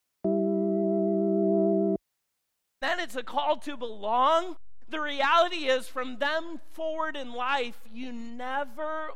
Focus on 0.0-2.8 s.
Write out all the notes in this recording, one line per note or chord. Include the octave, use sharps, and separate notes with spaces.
G3 E4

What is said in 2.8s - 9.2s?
then it's a call to belong, the reality is from them forward in life, you never